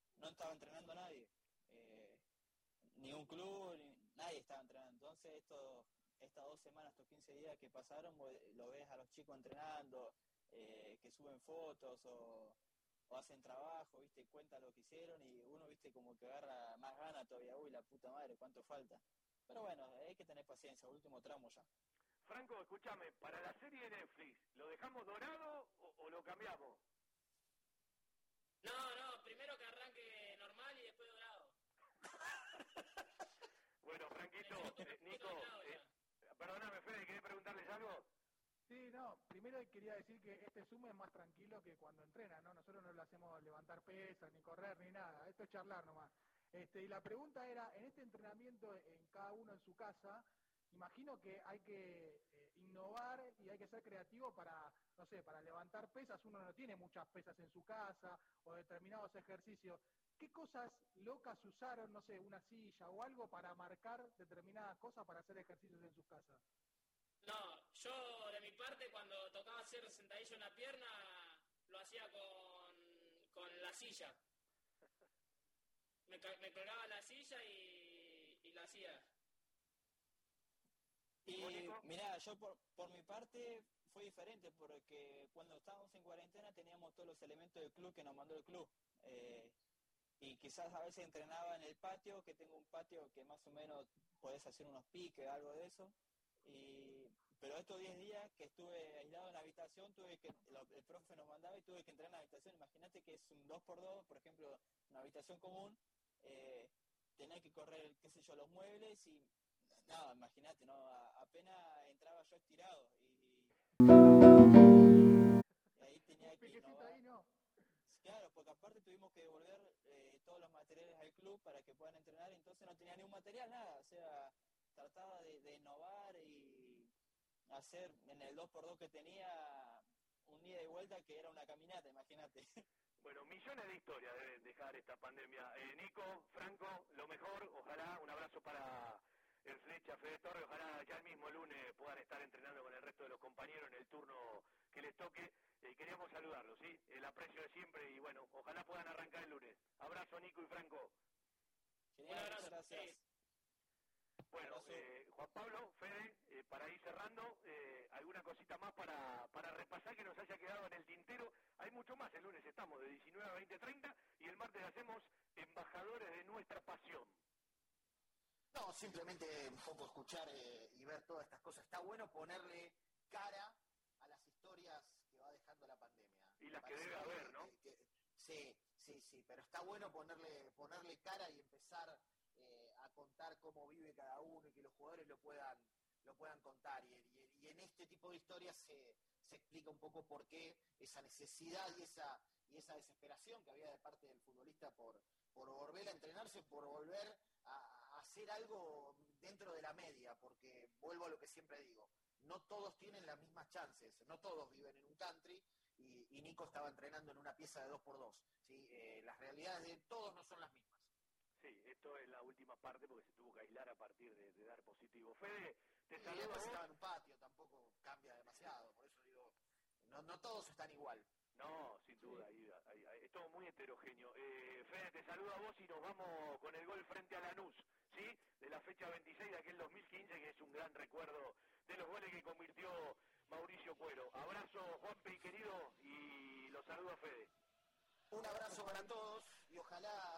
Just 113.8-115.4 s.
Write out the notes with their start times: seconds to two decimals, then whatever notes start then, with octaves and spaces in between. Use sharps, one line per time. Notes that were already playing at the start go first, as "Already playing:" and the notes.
Already playing: B2
113.89 F#3 B3 E4
114.05 B2
114.21 F#3 B3 E4
114.38 A#2
114.54 G3 A#3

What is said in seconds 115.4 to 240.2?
y ahí tenía que innovar. ahí, ¿no? Claro, porque aparte tuvimos que devolver eh, todos los materiales al club para que puedan entrenar, entonces no tenía ningún material, nada, o sea, trataba de, de innovar y hacer en el 2x2 que tenía un ida y vuelta que era una caminata, imagínate. Bueno, millones de historias deben dejar esta pandemia. Eh, Nico, Franco, lo mejor, ojalá, un abrazo para el Flecha Fede Torre, ojalá ya el mismo lunes puedan estar entrenando con el resto de los compañeros en el turno que les toque. Eh, queríamos saludarlos, ¿sí? El aprecio de siempre y bueno, ojalá puedan arrancar el lunes. Abrazo, Nico y Franco. Genial, gracias. Bueno, eh, Juan Pablo, Fede, eh, para ir cerrando, eh, alguna cosita más para, para repasar que nos haya quedado en el tintero. Hay mucho más, el lunes estamos de 19 a 20, 30 y el martes hacemos embajadores de nuestra pasión. No, simplemente un poco escuchar eh, y ver todas estas cosas. Está bueno ponerle cara a las historias que va dejando la pandemia. Y las que debe que- haber, ¿no? que- que- sí, sí, sí, pero está bueno ponerle, ponerle cara y empezar eh, a contar cómo vive cada uno y que los jugadores lo puedan, lo puedan contar. Y, y- y en este tipo de historias se, se explica un poco por qué esa necesidad y esa, y esa desesperación que había de parte del futbolista por, por volver a entrenarse, por volver a hacer algo dentro de la media, porque vuelvo a lo que siempre digo, no todos tienen las mismas chances, no todos viven en un country y, y Nico estaba entrenando en una pieza de 2x2. ¿sí? Eh, las realidades de todos no son las mismas. Sí, esto es la última parte porque se tuvo que aislar a partir de, de dar positivo. Fede, te Y saludo estaba en un patio, tampoco cambia demasiado, por eso digo, no, no todos están igual. No, sin duda, ahí- ahí- ahí- es todo muy heterogéneo. Eh, Fede, te saludo a vos y nos vamos con el gol frente a Lanús, ¿sí? De la fecha 26 de aquel 2015, que es un gran recuerdo de los goles que convirtió Mauricio Cuero. Abrazo, Juanpe, querido, y los saludo a Fede. Un abrazo para todos y ojalá